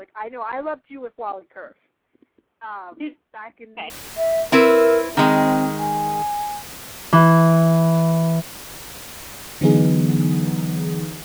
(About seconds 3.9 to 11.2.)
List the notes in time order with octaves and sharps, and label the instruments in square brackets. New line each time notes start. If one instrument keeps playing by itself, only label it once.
[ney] E5
[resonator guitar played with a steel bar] C4 E4 B4 [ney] A#4
[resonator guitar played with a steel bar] D#3 G#3 [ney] C4
[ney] G#5
[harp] E3
[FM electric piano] D3 E3 F#3 B3 D#4 G#4